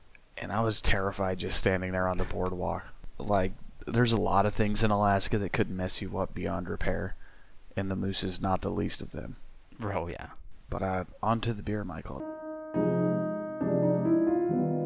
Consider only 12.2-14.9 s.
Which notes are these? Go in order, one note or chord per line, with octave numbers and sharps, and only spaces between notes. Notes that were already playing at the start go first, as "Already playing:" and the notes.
Already playing: D#4
C3 F3 G#3 D#4
C3 F3 G#3 D4
D#4
E4
F4
D#3 G3 B3